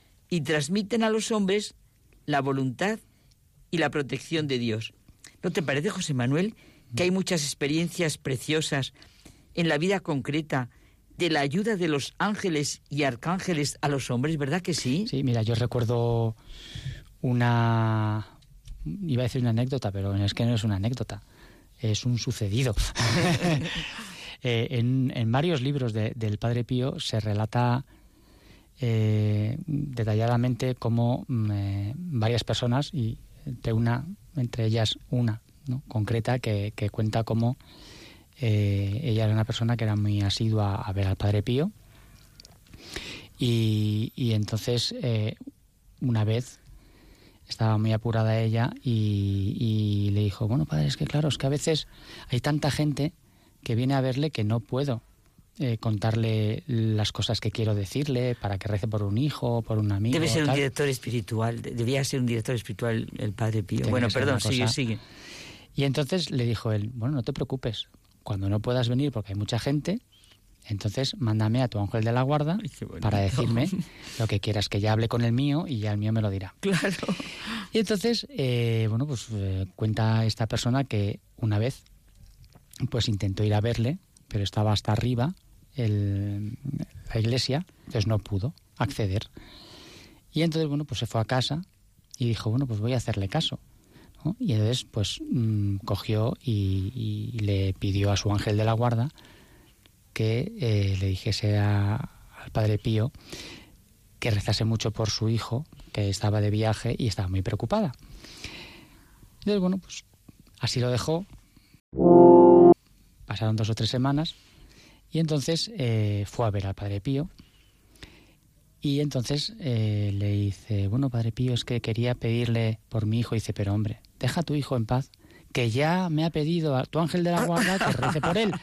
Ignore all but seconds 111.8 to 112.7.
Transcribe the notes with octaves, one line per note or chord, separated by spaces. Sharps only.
C2 C3 F3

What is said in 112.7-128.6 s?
Pasaron dos o tres semanas y entonces eh, fue a ver al Padre Pío y entonces eh, le dice, bueno, Padre Pío, es que quería pedirle por mi hijo. Y dice, pero hombre, deja a tu hijo en paz, que ya me ha pedido a tu ángel de la guarda que rece por él.